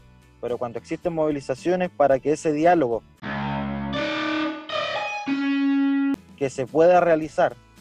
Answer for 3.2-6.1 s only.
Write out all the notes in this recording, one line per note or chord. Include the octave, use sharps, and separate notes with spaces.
C#2
D#4 D5
D5 D#5
G#5
C#4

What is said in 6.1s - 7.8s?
que se pueda realizar,